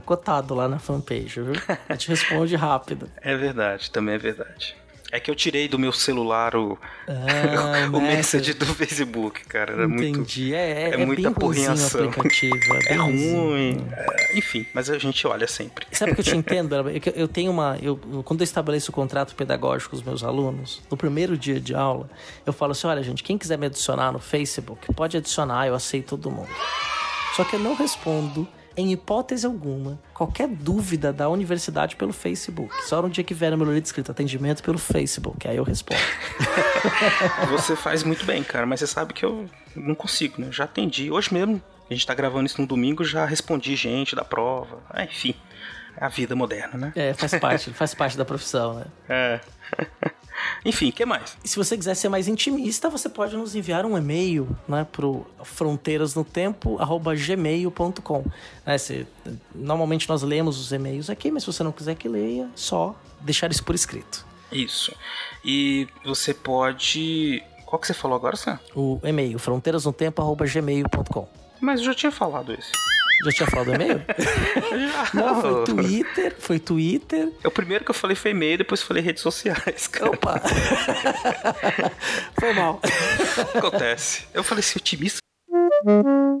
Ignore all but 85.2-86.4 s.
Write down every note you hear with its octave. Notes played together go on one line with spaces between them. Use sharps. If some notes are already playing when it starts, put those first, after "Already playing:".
F4
D5
G#3
C#4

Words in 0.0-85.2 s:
cotado lá na fanpage, viu? A gente responde rápido. É verdade, também é verdade. É que eu tirei do meu celular o, Ah, o message do Facebook, cara. Era muito. Entendi. É, é, é é muita porrinhação. aplicativo. É, É ruim. é, enfim, mas a gente olha sempre. Sabe o que eu te entendo, Bela? É Eu tenho uma. Eu, quando eu estabeleço o contrato pedagógico com os meus alunos, no primeiro dia de aula, eu falo assim: olha, gente, quem quiser me adicionar no Facebook, pode adicionar, eu aceito todo mundo. Só que eu não respondo em hipótese alguma, qualquer dúvida da universidade pelo Facebook. Só no dia que vier no meu livro escrito atendimento pelo Facebook, aí eu respondo. você faz muito bem, cara, mas você sabe que eu não consigo, né? Eu já atendi. Hoje mesmo, a gente tá gravando isso no domingo, já respondi gente da prova. Ah, enfim, é a vida moderna, né? É, faz parte, faz parte da profissão, né? É. Enfim, o que mais? E se você quiser ser mais intimista, você pode nos enviar um e-mail né, pro fronteirasnotempo.gmail.com. Né, normalmente nós lemos os e-mails aqui, mas se você não quiser que leia, só deixar isso por escrito. Isso. E você pode. Qual que você falou agora, Sam? O e-mail, fronteirasnotempo.gmail.com. Mas eu já tinha falado esse. Já tinha falado do e-mail? Não, foi Twitter, foi Twitter. É o primeiro que eu falei foi e-mail, depois falei redes sociais, cara. Opa! foi mal. Acontece. Eu falei assim, otimista,